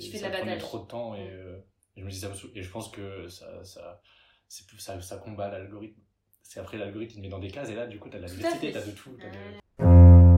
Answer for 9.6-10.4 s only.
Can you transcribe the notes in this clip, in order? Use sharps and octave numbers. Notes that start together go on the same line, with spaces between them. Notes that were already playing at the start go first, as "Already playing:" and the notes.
F2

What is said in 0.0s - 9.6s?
Ça prenait bataille. trop de temps et Mm. euh, je me dis, ça me. Et je pense que ça. ça c'est plus ça, ça combat l'algorithme. C'est après l'algorithme, il te met dans des cases et là, du coup, t'as de la à diversité, t'as de tout. t'as de- Ah.